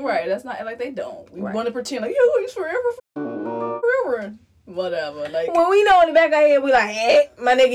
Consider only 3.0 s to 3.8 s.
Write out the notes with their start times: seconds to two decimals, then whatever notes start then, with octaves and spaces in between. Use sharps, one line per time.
3.16 D3 F#4
3.25 A#2
3.36 G#2
3.45 A#2 A#4
3.60 D5